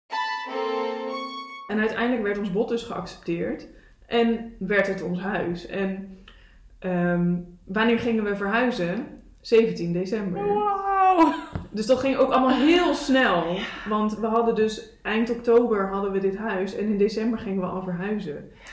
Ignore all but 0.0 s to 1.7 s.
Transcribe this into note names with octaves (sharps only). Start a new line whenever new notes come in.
A5 B5
A#3 C4 A4
C#6